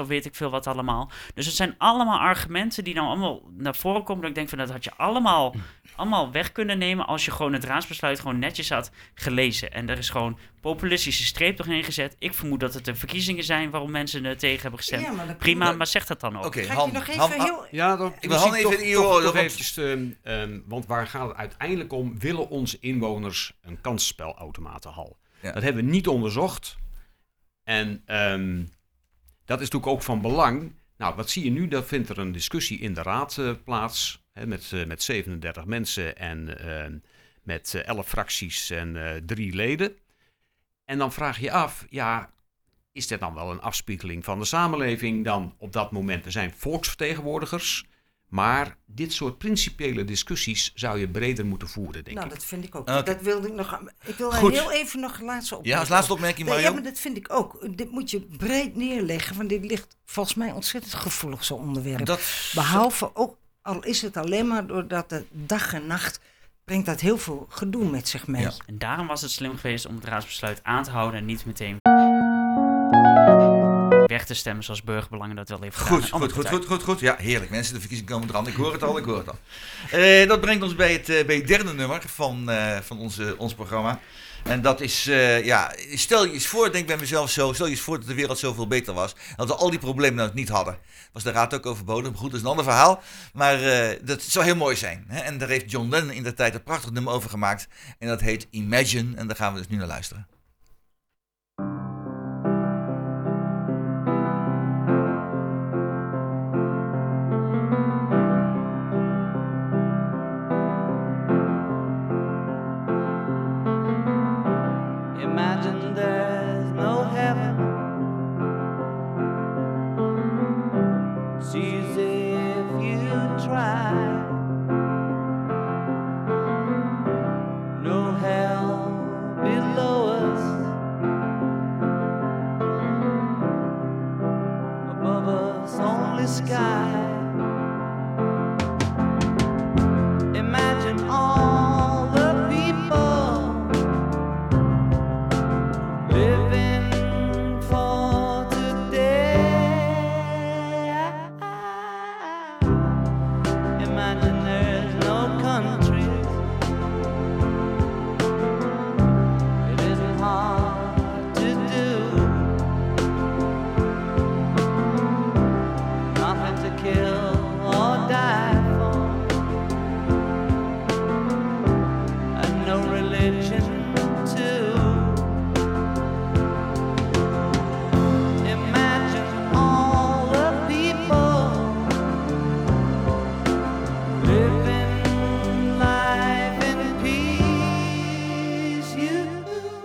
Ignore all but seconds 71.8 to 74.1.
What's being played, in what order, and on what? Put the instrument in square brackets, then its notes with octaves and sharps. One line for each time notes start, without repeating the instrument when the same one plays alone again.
[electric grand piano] A#3 F#5
A#3
C#4
A#2 G#5
F#5
E5
F#3 D#5
F#3
B4